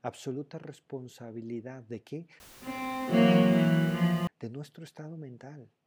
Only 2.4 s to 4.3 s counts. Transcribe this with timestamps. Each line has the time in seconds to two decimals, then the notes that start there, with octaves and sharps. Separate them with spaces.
2.64 C4
3.08 E3 F#3 A#3
3.43 E3
3.92 F3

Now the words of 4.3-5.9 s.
De nuestro estado mental